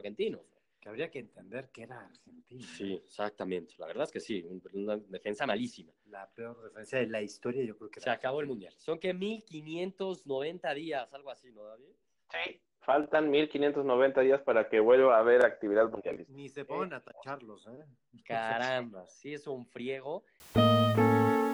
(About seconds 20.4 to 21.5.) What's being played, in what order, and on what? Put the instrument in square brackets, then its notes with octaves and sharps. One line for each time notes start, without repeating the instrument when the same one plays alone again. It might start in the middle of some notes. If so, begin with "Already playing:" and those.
[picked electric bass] A2 [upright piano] A#3 [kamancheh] D#5
[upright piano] A#3 [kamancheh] C#4 [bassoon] A4